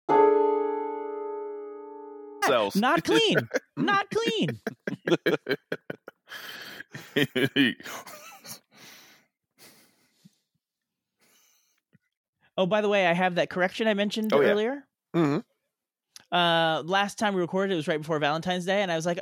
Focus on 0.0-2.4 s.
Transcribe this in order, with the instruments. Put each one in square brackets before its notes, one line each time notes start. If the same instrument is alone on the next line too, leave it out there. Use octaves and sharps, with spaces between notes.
[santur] D4 G#4 A4